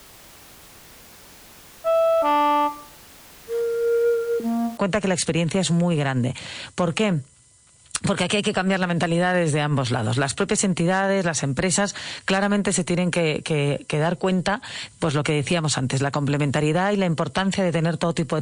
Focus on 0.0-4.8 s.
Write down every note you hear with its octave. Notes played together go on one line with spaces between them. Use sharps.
E5
D4
A#4
A#3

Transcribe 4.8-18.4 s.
cuenta que la experiencia es muy grande. ¿Por qué? Porque aquí hay que cambiar la mentalidad desde ambos lados. Las propias entidades, las empresas, claramente se tienen que, que, dar cuenta, pues lo que decíamos antes, la complementariedad y la importancia de tener todo tipo de